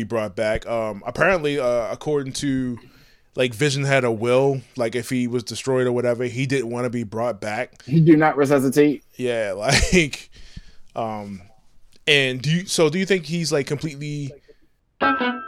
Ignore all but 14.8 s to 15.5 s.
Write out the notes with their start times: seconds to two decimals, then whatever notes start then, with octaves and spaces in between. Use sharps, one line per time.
15.02 C#4 E6 G6
15.21 B3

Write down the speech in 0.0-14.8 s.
brought back. Um, apparently, uh, according to like Vision had a will, like if he was destroyed or whatever, he didn't want to be brought back. he do not resuscitate. Yeah, like, um, and do you so do you think he's like completely,